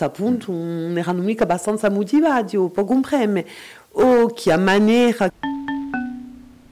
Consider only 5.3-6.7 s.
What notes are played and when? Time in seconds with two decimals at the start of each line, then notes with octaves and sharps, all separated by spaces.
5.43 C#4
5.68 C#4
5.94 B3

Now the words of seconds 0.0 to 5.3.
appunto non erano mica abbastanza motivati o può comprendere o che a maniera